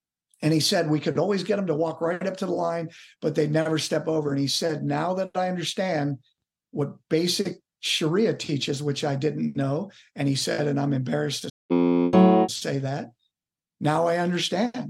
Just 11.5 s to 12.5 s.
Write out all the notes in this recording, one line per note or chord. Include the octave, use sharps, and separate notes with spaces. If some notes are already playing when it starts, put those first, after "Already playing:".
F2
A2 F#3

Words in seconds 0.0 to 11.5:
And he said we could always get them to walk right up to the line, but they'd never step over. And he said, now that I understand what basic Sharia teaches, which I didn't know, and he said, and I'm embarrassed to